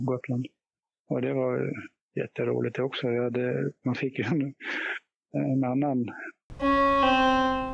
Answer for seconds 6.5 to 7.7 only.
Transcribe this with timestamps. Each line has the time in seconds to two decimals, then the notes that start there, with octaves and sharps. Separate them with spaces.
6.61 C#4
7.03 C4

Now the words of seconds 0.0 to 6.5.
Gotland. Och det var jätteroligt också. Jag hade, man fick en, en annan